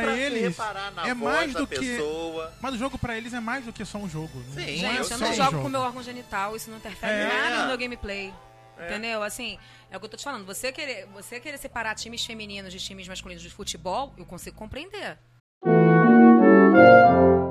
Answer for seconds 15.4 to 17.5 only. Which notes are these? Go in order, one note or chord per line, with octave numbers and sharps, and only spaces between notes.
E3 A3 B3 F4 F#4
A#3 D4 E4 F#4
G3 C#4 E4 F#4 A4 C#5
F#1 A#2 C5 F5
F2 C3 G3